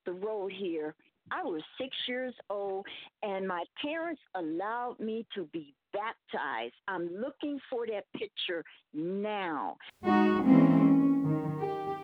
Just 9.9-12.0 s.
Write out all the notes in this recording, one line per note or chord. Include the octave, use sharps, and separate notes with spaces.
G#3 D#4 F#4
E3 G#3 A#3 C4 C#4
C#4
D#3
G4